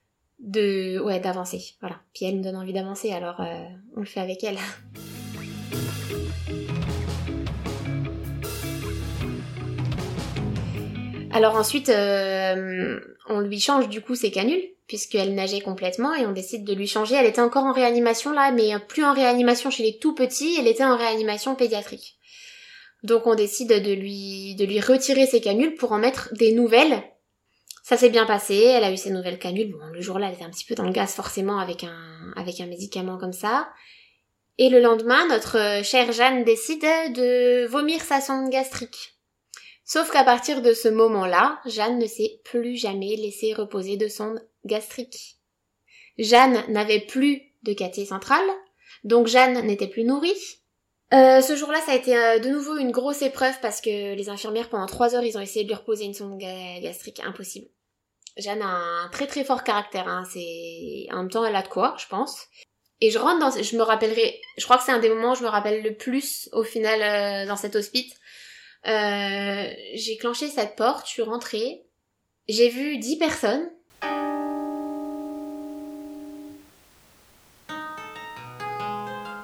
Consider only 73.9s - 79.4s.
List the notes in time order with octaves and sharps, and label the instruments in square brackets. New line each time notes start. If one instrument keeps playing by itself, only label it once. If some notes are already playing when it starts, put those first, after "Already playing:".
[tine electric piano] D4 D#4 G4 D#5 G#5
[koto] D#4
A4
A#5
B2
G#4
G#3
C5
F5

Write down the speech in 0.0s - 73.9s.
de ouais d'avancer. Voilà. Puis elle me donne envie d'avancer, alors on le fait avec elle. Alors ensuite, euh, on lui change du coup ses canules, puisqu'elle nageait complètement, et on décide de lui changer. Elle était encore en réanimation là, mais plus en réanimation chez les tout petits, elle était en réanimation pédiatrique. Donc on décide de lui, de lui retirer ses canules pour en mettre des nouvelles. Ça s'est bien passé, elle a eu ses nouvelles canules. Bon, le jour-là, elle était un petit peu dans le gaz forcément avec un, avec un médicament comme ça. Et le lendemain, notre chère Jeanne décide de vomir sa sonde gastrique. Sauf qu'à partir de ce moment-là, Jeanne ne s'est plus jamais laissée reposer de sonde gastrique. Jeanne n'avait plus de caté centrale, donc Jeanne n'était plus nourrie. Euh, ce jour-là, ça a été euh, de nouveau une grosse épreuve parce que les infirmières, pendant trois heures, ils ont essayé de lui reposer une sonde gastrique. Impossible. Jeanne a un très très fort caractère. Hein. C'est en même temps, elle a de quoi, je pense. Et je rentre dans, je me rappellerai, je crois que c'est un des moments où je me rappelle le plus au final euh, dans cet hospice. Euh, j'ai clenché cette porte, je suis rentrée, j'ai vu dix personnes